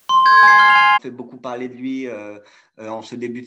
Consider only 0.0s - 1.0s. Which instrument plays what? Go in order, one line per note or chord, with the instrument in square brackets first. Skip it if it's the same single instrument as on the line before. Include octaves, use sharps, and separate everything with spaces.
[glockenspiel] C6
G6 G#6
G#6
G#5 C7
F6 G7
F7
G#5 G7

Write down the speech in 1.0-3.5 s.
fait beaucoup parler de lui en ce début de